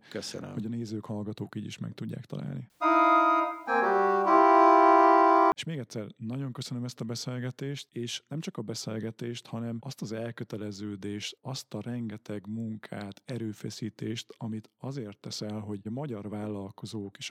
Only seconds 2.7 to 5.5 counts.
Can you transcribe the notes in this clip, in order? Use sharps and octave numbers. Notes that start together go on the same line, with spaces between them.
D#4 E4 F5 D#6
A#3 C4 G5 G#5
G3 F#4 G4
E4 F4 G4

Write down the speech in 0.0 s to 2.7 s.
Köszönöm. Hogy a nézők, hallgatók így is meg tudják találni.